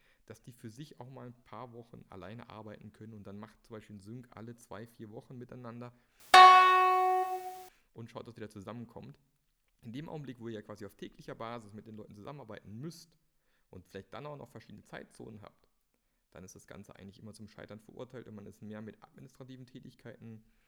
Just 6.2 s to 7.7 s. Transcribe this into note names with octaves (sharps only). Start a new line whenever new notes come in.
F#4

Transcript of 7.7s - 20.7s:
und schaut, dass ihr da zusammenkommt. In dem Augenblick, wo ihr ja quasi auf täglicher Basis mit den Leuten zusammenarbeiten müsst und vielleicht dann auch noch verschiedene Zeitzonen habt, dann ist das Ganze eigentlich immer zum Scheitern verurteilt und man ist mehr mit administrativen Tätigkeiten